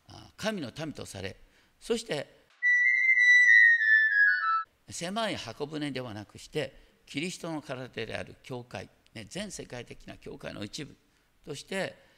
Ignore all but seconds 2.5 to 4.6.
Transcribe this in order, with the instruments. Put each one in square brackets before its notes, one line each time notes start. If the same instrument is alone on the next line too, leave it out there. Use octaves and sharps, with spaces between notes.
[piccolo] B6
C7
B6
C7
B6
A#6
A6
G#6
F#6
E6